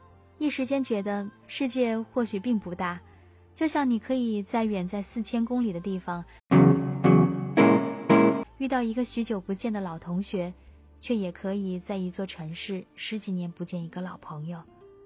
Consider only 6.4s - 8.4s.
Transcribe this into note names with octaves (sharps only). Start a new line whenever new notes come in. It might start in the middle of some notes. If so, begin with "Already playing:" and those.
E2 C#3 F#3
E2 C#3 F#3
A#2 G#3 C#4 E4 A#4
A#2 G#3 C#4 E4 A#4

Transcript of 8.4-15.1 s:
遇到一个许久不见的老同学，却也可以在一座城市十几年不见一个老朋友。